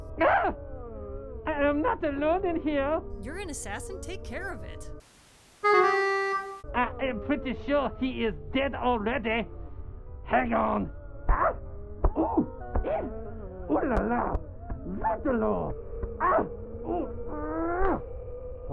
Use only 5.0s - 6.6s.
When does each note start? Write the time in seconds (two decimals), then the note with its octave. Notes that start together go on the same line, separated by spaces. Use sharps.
5.64 G#4
5.73 F#4
5.82 G4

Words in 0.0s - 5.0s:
Ah! I am not alone in here. You're an assassin, take care of it.